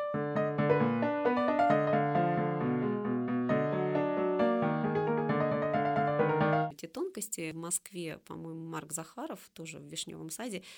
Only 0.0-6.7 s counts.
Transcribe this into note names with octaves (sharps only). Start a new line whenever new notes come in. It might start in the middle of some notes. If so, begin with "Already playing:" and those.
Already playing: D5
D3
D3 D#5
D3 D5
B4
A#2
D4
B3 B4
D5
D4 D#5
F5
D3 D#5
D#5
D3 F5
F3 F5
D3
B2
G#3
B2
B2
D3 D#5
F#3
D4
F#3
A#3 D5
D#3
D#3 G#4
G#4
A#3 A#4
G#4
D3 D5
D#5
D3 D5
D#5
D3 F5
F5
D3 F5
D5
D#3 B4
A#4
D#3 D5
F5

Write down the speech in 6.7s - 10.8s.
эти тонкости. В Москве, по-моему, Марк Захаров, тоже в Вишневом саде,